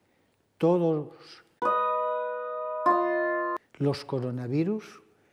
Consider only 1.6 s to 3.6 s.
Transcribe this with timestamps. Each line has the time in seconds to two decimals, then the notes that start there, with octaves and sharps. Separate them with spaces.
1.62 B4 D#5
2.86 F4 D#5